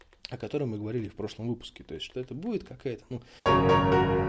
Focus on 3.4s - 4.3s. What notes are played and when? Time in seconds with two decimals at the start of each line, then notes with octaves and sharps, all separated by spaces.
3.46 G#1 F#2 C#3 A#4 C#5
3.69 A#4 C#5
3.92 F#4 A#4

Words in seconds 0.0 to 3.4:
о котором мы говорили в прошлом выпуске. То есть, что это будет какая-то, ну,